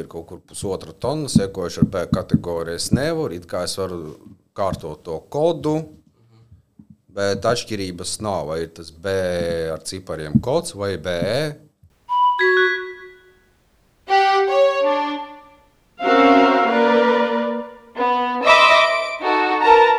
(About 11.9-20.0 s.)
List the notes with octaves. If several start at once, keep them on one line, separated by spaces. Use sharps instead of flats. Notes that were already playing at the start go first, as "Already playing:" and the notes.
B5
F#4 G#6 B6
F#6
G4 F#5
C#5
D4
C4 C#4 F#4 A#4 E5 F5
A#3 A#4 B4 D5
B3
D#5 E5 B5 C6 D6 E6
D7
D#4 F#4 A4
A#4 B4 A5 A#5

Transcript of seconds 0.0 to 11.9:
ir kaut kur pusotra tonna, sekojuši ar B kategoriju. Es nevaru, it kā es varu kārtot to kodu, bet atšķirības nav. Vai ir tas B ar cipariem kods vai BE.